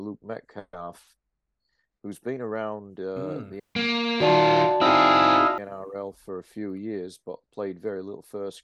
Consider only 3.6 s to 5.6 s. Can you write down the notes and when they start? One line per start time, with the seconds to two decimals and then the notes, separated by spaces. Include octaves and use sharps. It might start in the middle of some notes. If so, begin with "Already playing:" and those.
3.76 A#3
4.20 D#3 F4 F#4 D5 A5
4.81 C4 D#4 E4 G#4 F5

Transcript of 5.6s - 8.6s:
NRL for a few years, but played very little first